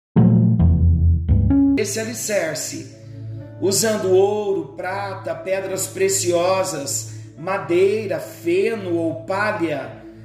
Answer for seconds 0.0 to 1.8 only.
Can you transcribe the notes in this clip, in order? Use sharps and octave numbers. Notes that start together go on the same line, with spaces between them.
A#2 F3 F#3 A3
F1 E2
C#2 G2
C#4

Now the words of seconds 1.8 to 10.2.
esse alicerce, usando ouro, prata, pedras preciosas, madeira, feno ou palha,